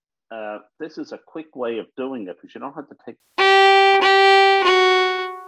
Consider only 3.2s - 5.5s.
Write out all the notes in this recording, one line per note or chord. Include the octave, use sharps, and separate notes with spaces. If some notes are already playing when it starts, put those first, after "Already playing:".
G4
G4
F#4